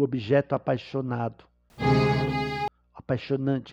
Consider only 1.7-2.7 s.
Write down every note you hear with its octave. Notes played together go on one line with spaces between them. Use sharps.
D2 C3 E3 G#3 G#4
G#4